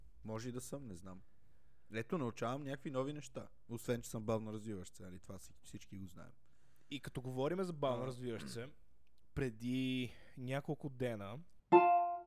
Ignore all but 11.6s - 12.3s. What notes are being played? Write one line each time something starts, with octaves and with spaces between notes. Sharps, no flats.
F4 F5 A5